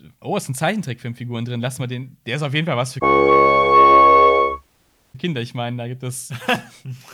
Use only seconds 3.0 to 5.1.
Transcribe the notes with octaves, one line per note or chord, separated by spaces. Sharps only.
C#2 C#6